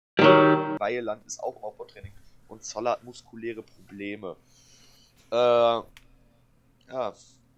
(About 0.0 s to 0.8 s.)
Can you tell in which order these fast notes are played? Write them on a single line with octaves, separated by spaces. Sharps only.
G3 D#3 F#3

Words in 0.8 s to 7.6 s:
Weiland ist auch im Aufbautraining. Und Zoller hat muskuläre Probleme. Äh, ja,